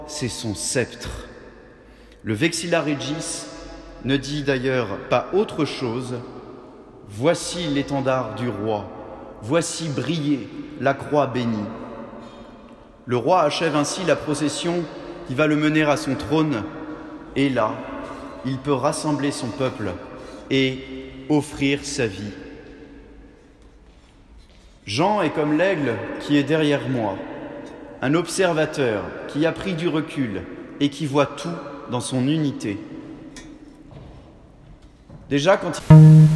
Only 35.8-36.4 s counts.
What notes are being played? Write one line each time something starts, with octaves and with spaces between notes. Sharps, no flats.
D#3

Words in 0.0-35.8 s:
c'est son sceptre. Le Vexilla Regis ne dit d'ailleurs pas autre chose. Voici l'étendard du roi, voici briller la croix bénie. Le roi achève ainsi la procession qui va le mener à son trône, et là, il peut rassembler son peuple et offrir sa vie. Jean est comme l'aigle qui est derrière moi, un observateur qui a pris du recul et qui voit tout dans son unité. Déjà quand